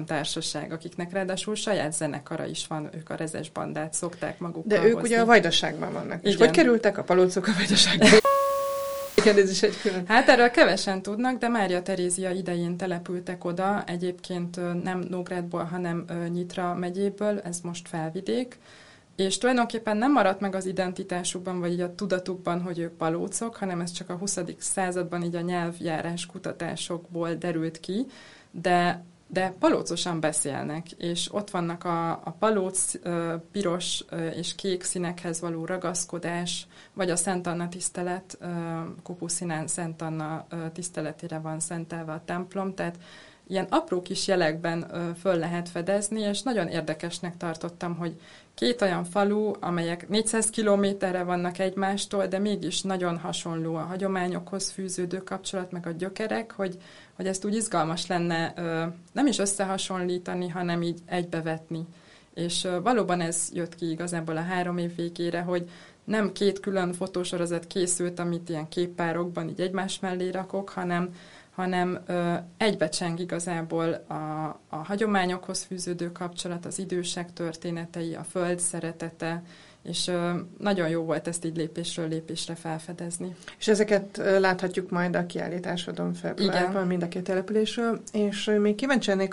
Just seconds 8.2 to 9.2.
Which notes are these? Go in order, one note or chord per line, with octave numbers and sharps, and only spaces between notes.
C#5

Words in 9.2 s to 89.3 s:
Igen, ez is egy külön. Hát erről kevesen tudnak, de Mária Terézia idején települtek oda, egyébként nem Nógrádból, hanem Nyitra megyéből, ez most felvidék, és tulajdonképpen nem maradt meg az identitásukban, vagy így a tudatukban, hogy ők palócok, hanem ez csak a 20. században így a nyelvjárás kutatásokból derült ki, de de palócosan beszélnek, és ott vannak a, a palóc piros és kék színekhez való ragaszkodás, vagy a Szent Anna tisztelet, Kupuszinán Szent Anna tiszteletére van szentelve a templom, tehát ilyen apró kis jelekben föl lehet fedezni, és nagyon érdekesnek tartottam, hogy két olyan falu, amelyek 400 kilométerre vannak egymástól, de mégis nagyon hasonló a hagyományokhoz fűződő kapcsolat, meg a gyökerek, hogy, hogy ezt úgy izgalmas lenne nem is összehasonlítani, hanem így egybevetni. És valóban ez jött ki igazából a három év végére, hogy nem két külön fotósorozat készült, amit ilyen képpárokban így egymás mellé rakok, hanem hanem ö, egybecseng igazából a, a hagyományokhoz fűződő kapcsolat, az idősek történetei, a föld szeretete, és nagyon jó volt ezt így lépésről lépésre felfedezni. És ezeket láthatjuk majd a kiállításodon februárban, mind a két településről, és még kíváncsi lennék